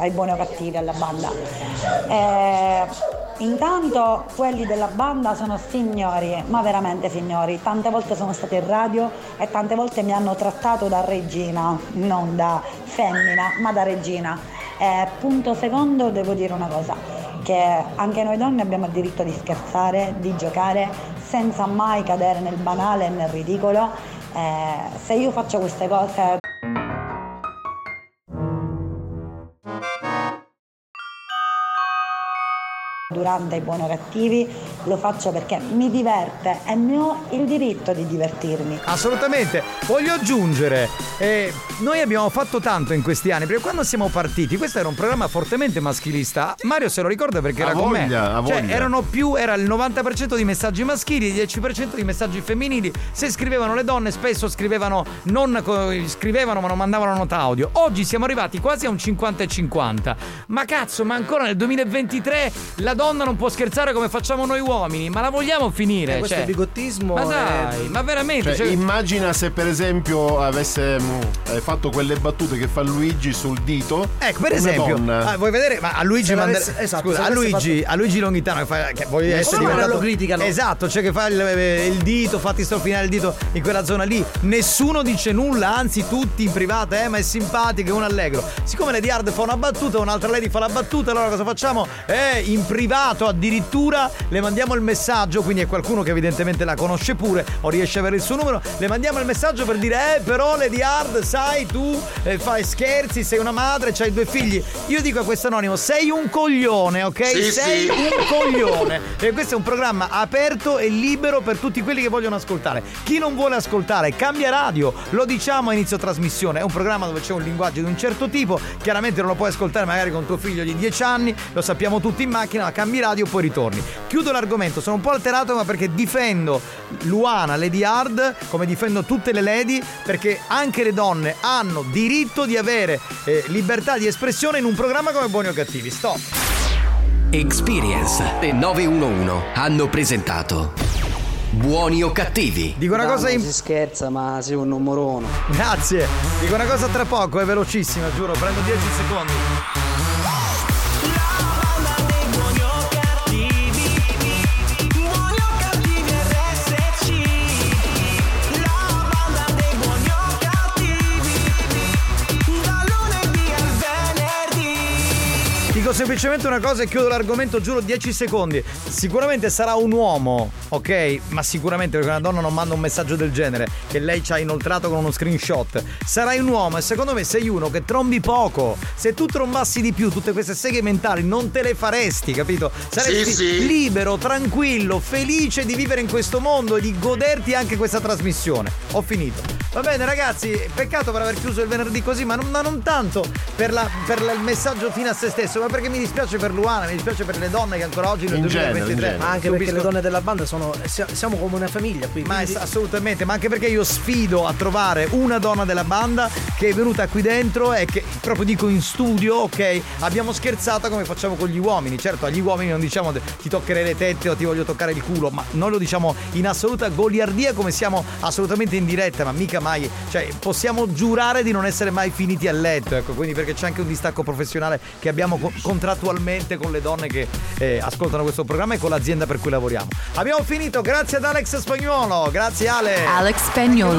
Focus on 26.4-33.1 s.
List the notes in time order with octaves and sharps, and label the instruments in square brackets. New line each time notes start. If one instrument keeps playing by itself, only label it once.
[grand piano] A#6
A#2
A#1
D1
B1
D#6
C#6
C7
[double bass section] E2 A2 D#3 E3
F#1 E2
E2
[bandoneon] A2 G#3
C5 F5 D6
A#2 D3 B3 D#4 C#5
[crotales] D6 F6
[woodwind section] F#5 D#6 [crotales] G6 F#7
[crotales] C#6 G6
C#7